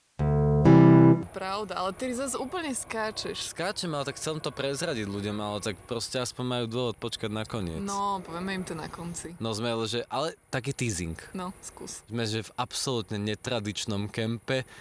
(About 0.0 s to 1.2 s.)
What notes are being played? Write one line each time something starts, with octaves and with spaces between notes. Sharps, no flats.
D2
C3 E3 G3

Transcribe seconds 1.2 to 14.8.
To je pravda, ale ty zase úplne skáčeš. Skáčem, ale tak chcem to prezradiť ľuďom, ale tak proste aspoň majú dôvod počkať na koniec. No, povieme im to na konci. No sme, ale že, ale taký teasing. No, skús. Sme, že v absolútne netradičnom kempe,